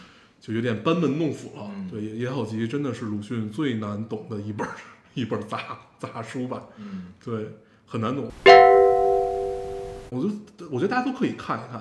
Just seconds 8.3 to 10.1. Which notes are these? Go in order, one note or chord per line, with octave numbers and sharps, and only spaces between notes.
G4 B4 F5 F#5